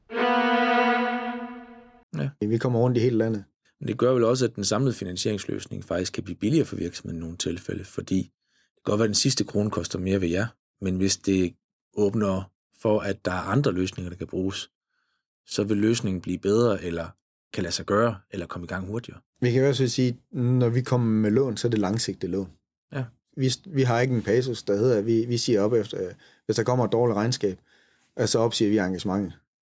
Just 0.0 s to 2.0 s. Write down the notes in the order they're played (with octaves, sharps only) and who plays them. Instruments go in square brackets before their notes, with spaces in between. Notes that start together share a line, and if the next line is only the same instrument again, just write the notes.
[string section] A#3 B3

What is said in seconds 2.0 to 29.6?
Ja. Vi kommer rundt i hele landet. Men det gør vel også, at den samlede finansieringsløsning faktisk kan blive billigere for virksomheden i nogle tilfælde, fordi det kan godt være, at den sidste krone koster mere ved jer, men hvis det åbner for, at der er andre løsninger, der kan bruges, så vil løsningen blive bedre, eller kan lade sig gøre, eller komme i gang hurtigere. Vi kan også sige, når vi kommer med lån, så er det langsigtet lån. Ja. Vi, vi har ikke en pasus, der hedder, at vi, vi siger op efter, hvis der kommer et dårligt regnskab, og så opsiger vi engagementet,